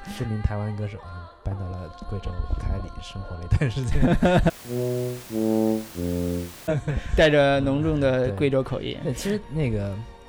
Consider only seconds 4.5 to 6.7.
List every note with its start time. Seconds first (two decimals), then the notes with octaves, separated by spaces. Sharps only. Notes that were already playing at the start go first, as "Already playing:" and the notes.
4.67 B2
5.30 A2
5.95 F2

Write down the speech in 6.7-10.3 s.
带着浓重的贵州口音。对，其实那个